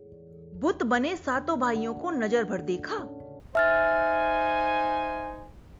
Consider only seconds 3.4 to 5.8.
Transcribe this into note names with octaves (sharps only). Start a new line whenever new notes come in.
D#4 C5 E5 G#5 F6 A6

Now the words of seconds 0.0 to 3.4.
बुत बने सातों भाइयों को नज़र भर देखा,